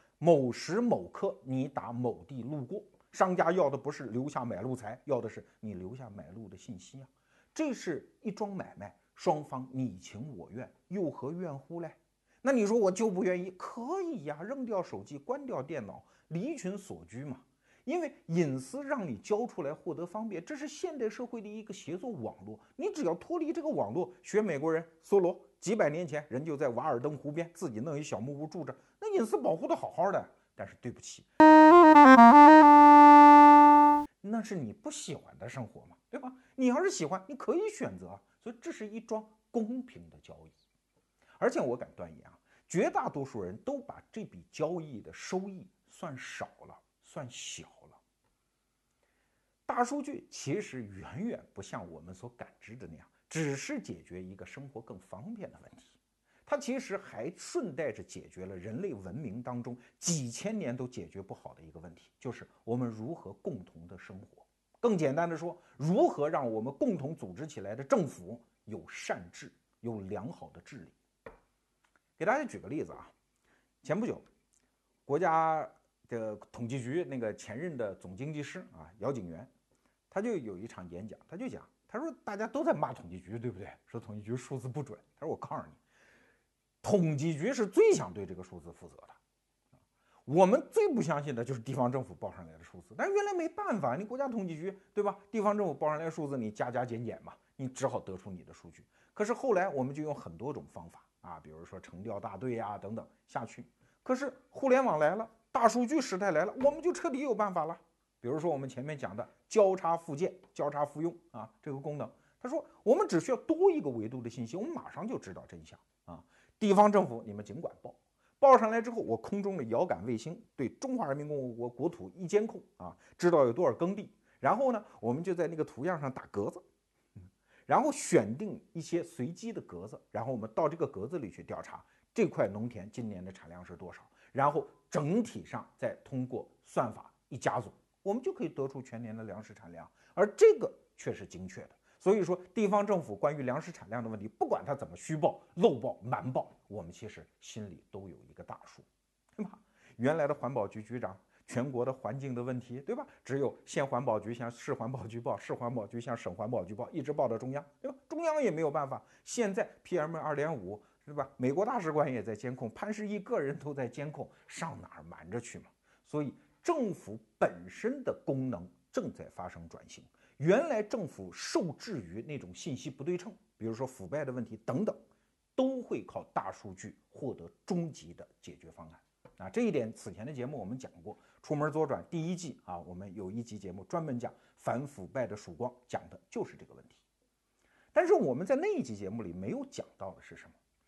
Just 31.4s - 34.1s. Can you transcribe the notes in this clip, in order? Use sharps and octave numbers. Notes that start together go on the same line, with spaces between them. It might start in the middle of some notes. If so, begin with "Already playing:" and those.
Already playing: D#4
F4
D#4
D4
C4
A#3
D4
D#4
D4